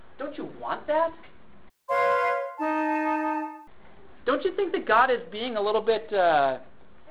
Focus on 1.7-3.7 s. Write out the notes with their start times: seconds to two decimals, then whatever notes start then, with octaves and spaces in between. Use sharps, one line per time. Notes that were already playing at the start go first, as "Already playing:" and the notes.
1.89 B4 C#5 F5 C6
2.58 D#4 A5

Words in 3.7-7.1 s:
Don't you think that God is being a little bit uh,